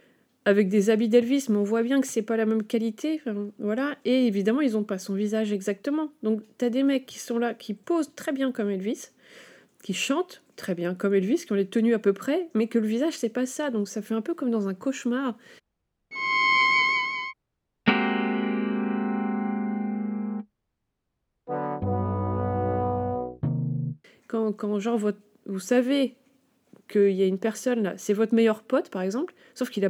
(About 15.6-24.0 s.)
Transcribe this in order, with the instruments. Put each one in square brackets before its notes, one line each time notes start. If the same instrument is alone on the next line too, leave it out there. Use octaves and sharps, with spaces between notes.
[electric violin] C6 C#7
[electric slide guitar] G#3 A#3 C4 F#4 G4
[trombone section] D3 F#3 B3
[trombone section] B1 B3 [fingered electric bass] G2
[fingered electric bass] C3 D#3 A#3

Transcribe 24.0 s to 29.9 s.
quand, quand genre vous savez qu'il y a une personne là, c'est votre meilleur pote par exemple, sauf qu'il n'a